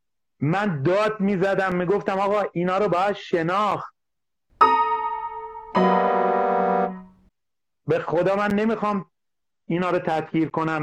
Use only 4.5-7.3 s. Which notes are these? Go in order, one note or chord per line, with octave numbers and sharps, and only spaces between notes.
A4 A#5 D#6
F#3 G3 A#3 B3 D#5 B5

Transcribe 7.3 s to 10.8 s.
به خدا من نمی‌خوام اینا رو تدگیر کنم.